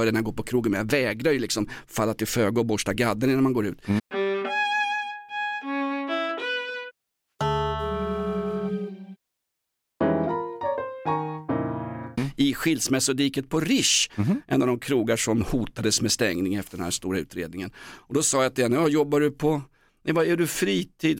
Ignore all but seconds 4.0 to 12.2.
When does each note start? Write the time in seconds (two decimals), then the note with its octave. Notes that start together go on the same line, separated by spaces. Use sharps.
4.12 G3
4.47 G#5
5.31 G#5
5.64 C#4
6.08 E4
6.40 B4
7.41 D2 A3 G#4
7.79 F#3 G3 G#4 G5
10.00 F2 E3 G3 G#3 C#4 D#4
10.27 F4 A#4 A#5 B5
10.61 C#5 D5 A#5
10.78 C5
11.05 D#3 G#5 A#5 C#6
11.49 F2 A#2 C#3 D#4 E4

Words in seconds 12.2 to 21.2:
I skilsmässodiket på Rish, en av de krogar som hotades med stängning efter den här stora utredningen. Och då sa jag till henne, jobbar du på, nej, vad, är du fritid,